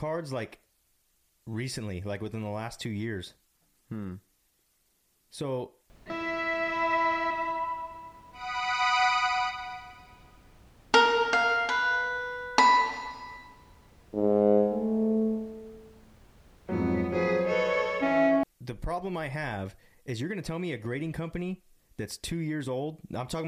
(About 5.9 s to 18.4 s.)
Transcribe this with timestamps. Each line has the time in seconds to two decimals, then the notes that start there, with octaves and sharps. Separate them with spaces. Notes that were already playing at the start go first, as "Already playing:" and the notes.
6.10 E4 E5
6.70 B5
8.32 F#5 B5 D#6 D7
10.94 A#4
11.33 F5
11.69 B4
12.58 B5
14.14 G#2
14.72 A3
16.69 F2 G#2 F#3 B3
17.12 F3 F#3 G#4 B4 C5
17.46 A4 B4 C#5 D#5
18.02 E3 C#4 E5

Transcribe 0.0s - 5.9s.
cards like recently, like within the last two years. Hmm. So